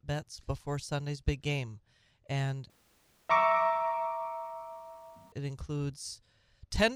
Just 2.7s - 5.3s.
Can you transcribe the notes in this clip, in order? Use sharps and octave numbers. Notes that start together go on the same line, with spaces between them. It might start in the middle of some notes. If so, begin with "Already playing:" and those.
E5 A#5 C#6 D6 E6